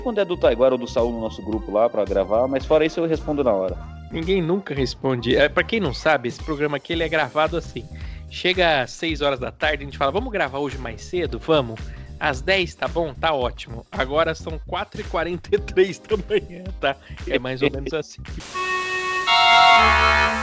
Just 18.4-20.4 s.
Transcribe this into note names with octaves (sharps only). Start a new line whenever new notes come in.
F#4
F5 F#5 A#5 C#6 E6 F6
D2 A4 G#5